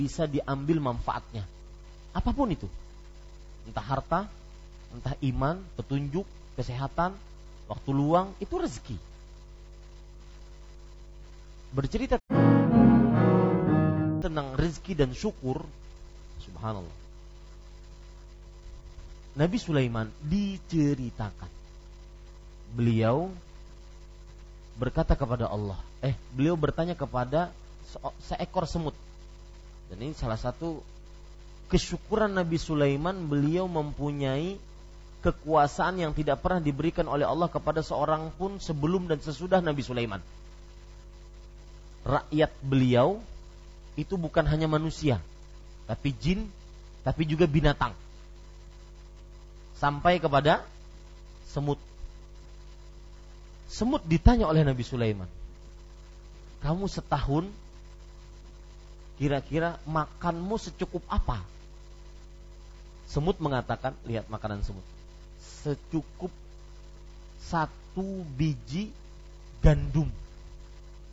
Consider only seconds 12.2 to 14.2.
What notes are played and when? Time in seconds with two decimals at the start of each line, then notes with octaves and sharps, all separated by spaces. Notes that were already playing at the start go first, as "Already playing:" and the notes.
12.31 A#2 D#3 E3 G#3 C#4
12.71 C2 C#3 G#3 A#3
13.11 A#1 D#3 E3 F#3
13.62 G1 A2 D#3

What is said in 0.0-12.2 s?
bisa diambil manfaatnya. Apa pun itu. Entah harta, entah iman, petunjuk, kesehatan, waktu luang, itu rezeki bercerita